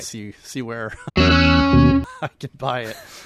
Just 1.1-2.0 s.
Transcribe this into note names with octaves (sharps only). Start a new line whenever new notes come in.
E2 F#3 C#4 E6 F#6
C#4
D#2 B2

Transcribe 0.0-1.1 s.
see see where